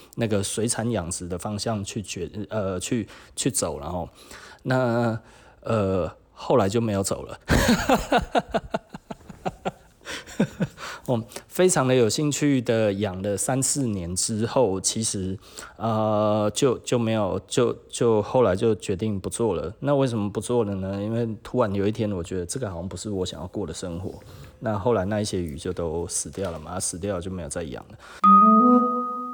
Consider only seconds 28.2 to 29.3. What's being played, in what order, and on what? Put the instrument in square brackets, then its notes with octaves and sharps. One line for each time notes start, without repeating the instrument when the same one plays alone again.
[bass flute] G3 [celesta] D#6
[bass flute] A3
B3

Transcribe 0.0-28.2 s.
那个水产养殖的方向去决呃去去走，然后那呃后来就没有走了。哦，非常的有兴趣的养了三四年之后，其实呃就就没有就就后来就决定不做了。那为什么不做了呢？因为突然有一天，我觉得这个好像不是我想要过的生活。那后来那一些鱼就都死掉了嘛，死掉了就没有再养了。